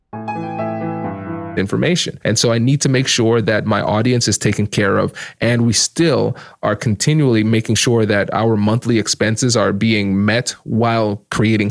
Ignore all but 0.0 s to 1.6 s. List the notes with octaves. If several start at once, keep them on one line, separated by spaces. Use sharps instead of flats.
A2 G#5
G#5
E3
G5
A2 E5
E3
G2
E3